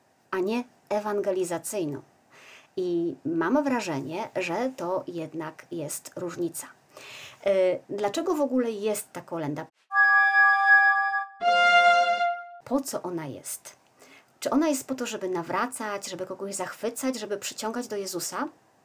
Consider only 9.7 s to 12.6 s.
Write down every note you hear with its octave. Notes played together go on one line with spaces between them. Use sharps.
G5 D6 G#6
C5 F5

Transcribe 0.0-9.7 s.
a nie ewangelizacyjną. I mam wrażenie, że to jednak jest różnica. Y, dlaczego w ogóle jest ta kolenda?